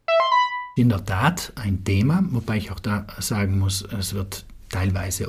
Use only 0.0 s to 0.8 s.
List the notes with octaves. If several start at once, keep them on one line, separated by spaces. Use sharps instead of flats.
E5
C6
B5